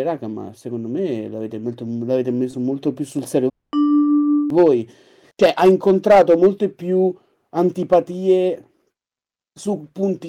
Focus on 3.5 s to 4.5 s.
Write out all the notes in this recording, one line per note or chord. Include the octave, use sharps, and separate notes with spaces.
D4